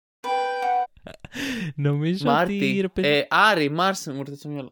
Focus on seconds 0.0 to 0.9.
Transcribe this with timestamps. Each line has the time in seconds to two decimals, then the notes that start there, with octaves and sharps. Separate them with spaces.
0.24 B4 G5
0.62 F#5